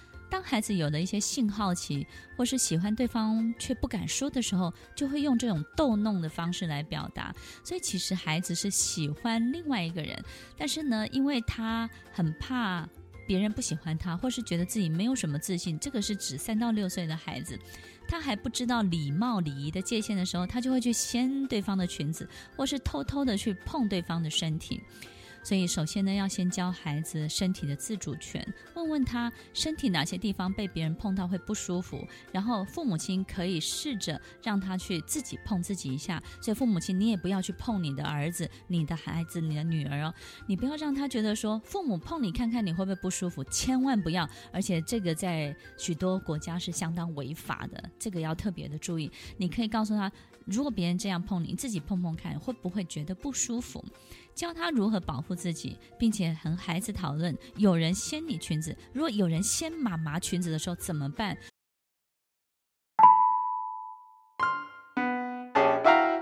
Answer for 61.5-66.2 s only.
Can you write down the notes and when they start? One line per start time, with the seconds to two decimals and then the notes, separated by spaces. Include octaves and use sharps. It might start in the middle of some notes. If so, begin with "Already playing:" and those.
62.99 A5 B5
64.40 C6 F6
64.97 B3
65.55 A#1 C#4 G4 G#4 A5
65.84 E4 F#4 E5 F5 G5 A#5